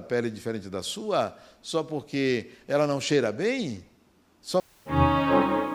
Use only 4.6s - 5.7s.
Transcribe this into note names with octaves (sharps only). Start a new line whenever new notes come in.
E2 C3 D#3 C#4 D#4
G3 C4 F4 A4 C5